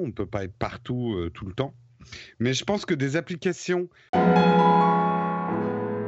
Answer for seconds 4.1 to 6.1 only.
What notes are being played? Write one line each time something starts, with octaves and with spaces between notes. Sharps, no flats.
F#2 F3 G#3 B3 F#5
G#5
B5
C#6
A2 G#3 B3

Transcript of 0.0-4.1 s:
On peut pas être partout euh, tout le temps. Mais je pense que des applications